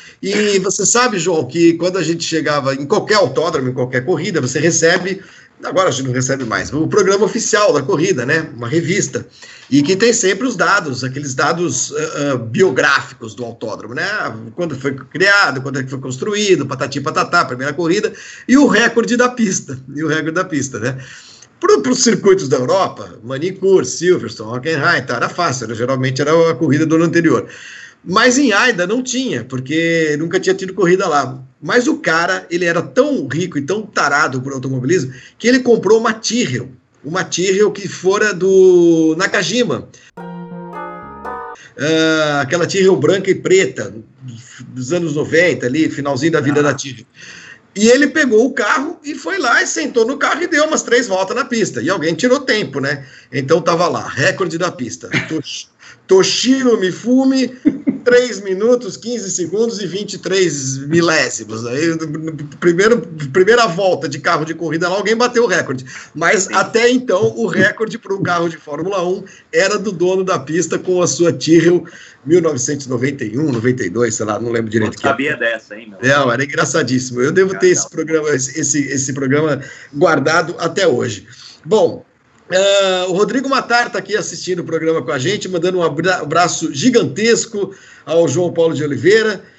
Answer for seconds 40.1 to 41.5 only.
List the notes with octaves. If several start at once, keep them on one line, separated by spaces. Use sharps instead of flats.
F3 A#4 G5
F3
D4 G#4
C#2
B3 D4 A#4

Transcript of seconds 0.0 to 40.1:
E você sabe, João, que quando a gente chegava em qualquer autódromo, em qualquer corrida, você recebe, agora a gente não recebe mais, o programa oficial da corrida, né? Uma revista. E que tem sempre os dados, aqueles dados uh, uh, biográficos do autódromo, né? Quando foi criado, quando é foi construído, patati patatá, primeira corrida, e o recorde da pista. E o recorde da pista, né? Para os circuitos da Europa, Manicure, Silverstone, Hockenheim, tá, era fácil, era, geralmente era a corrida do ano anterior. Mas em Aida não tinha, porque nunca tinha tido corrida lá. Mas o cara, ele era tão rico e tão tarado por automobilismo, que ele comprou uma Tyrrell, uma Tyrrell que fora do Nakajima,